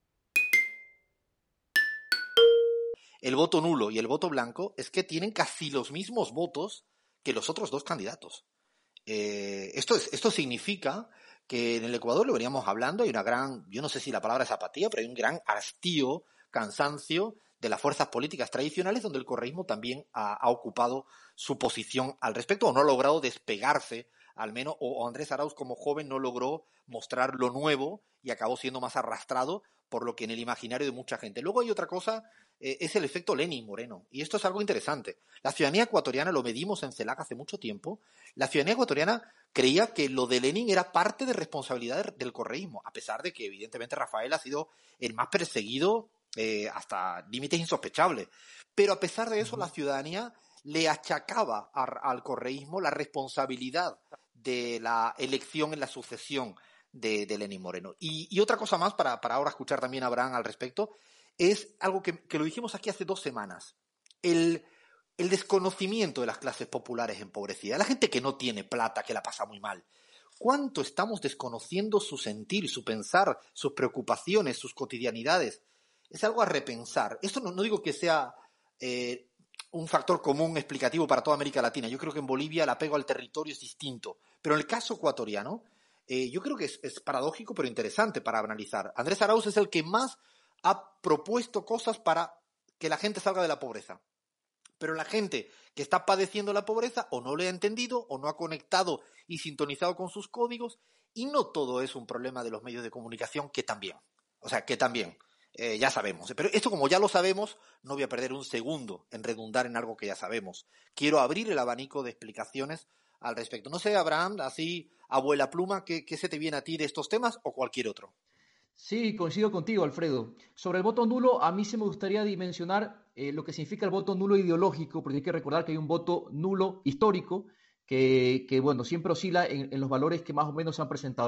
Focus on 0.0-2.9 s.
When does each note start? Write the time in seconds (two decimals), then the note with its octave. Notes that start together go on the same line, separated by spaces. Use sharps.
0.36 D#7
0.53 C7
1.76 A6
2.12 F#6
2.37 A#4